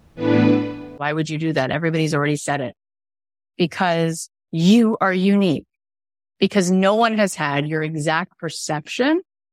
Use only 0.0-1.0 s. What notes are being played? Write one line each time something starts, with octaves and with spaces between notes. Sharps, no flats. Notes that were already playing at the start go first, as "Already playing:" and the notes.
A2 E3 B3 D4 B4